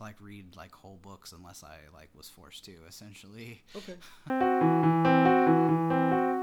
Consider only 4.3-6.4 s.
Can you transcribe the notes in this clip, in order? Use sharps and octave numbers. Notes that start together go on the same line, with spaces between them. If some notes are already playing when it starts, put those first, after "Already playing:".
Already playing: C4
F#4
E3
E3
C4
F#4
E3
E3
C4
F#4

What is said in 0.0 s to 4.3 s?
like read like whole books unless I like was forced to. Essentially. Okay.